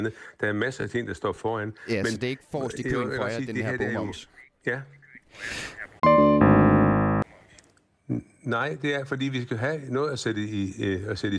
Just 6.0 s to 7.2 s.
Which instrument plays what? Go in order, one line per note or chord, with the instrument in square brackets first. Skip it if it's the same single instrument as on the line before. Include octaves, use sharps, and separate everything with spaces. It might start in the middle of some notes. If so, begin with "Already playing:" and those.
[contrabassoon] D#2 [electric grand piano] D5 C6
[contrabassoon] D2
[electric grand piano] G#1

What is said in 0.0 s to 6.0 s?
andet. Der er masser af ting, der står foran. Ja, så det er ikke forrest i køen for jer, den her er jo- bogmoms. Ja.